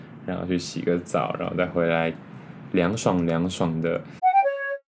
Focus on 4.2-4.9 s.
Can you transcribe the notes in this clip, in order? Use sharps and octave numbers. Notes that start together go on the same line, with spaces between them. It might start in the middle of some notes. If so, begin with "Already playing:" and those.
F#5
G5
C#5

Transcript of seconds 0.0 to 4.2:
然后去洗个澡，然后再回来凉爽凉爽的